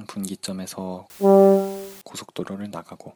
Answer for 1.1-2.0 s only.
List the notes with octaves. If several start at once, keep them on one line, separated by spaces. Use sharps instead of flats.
G3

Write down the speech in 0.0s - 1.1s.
분기점에서